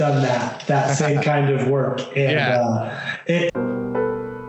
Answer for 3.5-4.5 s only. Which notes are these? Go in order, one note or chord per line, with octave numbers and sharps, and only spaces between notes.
C2 B2 G3 B3 A#4 C5
A4 B4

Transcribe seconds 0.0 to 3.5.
done that that same kind of work, and Yeah. uh, it